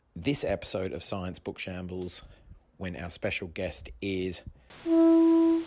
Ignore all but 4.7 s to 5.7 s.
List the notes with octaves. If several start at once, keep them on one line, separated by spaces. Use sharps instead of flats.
E4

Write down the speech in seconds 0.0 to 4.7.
this episode of Science Book Shambles when our special guest is